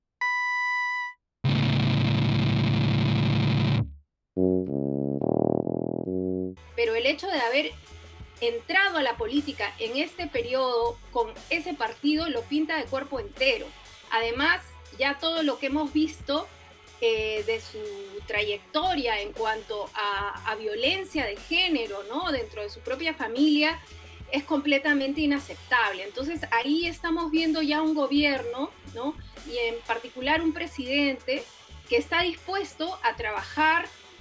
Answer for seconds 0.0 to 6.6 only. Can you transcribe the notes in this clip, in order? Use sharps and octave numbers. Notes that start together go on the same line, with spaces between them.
B5
C#2 A2
F#2
C#2
D#1
E1
F#2